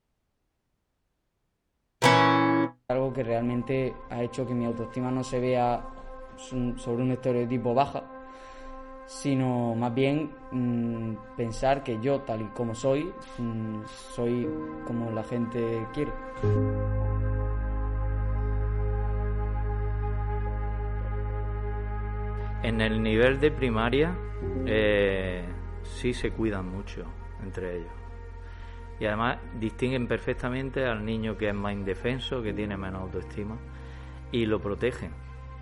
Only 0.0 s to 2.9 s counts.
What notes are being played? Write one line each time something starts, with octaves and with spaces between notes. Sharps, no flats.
A#2 E3 C#4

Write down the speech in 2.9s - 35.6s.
algo que realmente ha hecho que mi autoestima no se vea sobre un estereotipo baja, sino más bien mm, pensar que yo, tal y como soy, mm, soy como la gente quiere. En el nivel de primaria eh, sí se cuidan mucho entre ellos. Y además distinguen perfectamente al niño que es más indefenso, que tiene menos autoestima, y lo protegen